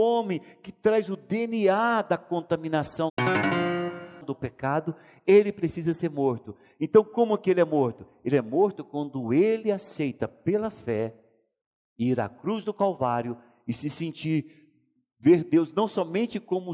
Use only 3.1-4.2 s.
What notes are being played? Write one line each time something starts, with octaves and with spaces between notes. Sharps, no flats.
B2
F#3
G#2
G2
F3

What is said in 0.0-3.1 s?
homem que traz o DNA da contaminação